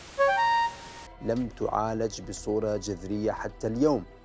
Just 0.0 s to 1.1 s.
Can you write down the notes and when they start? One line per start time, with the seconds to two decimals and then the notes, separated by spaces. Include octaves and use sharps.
0.19 C#5
0.28 G5
0.37 A#5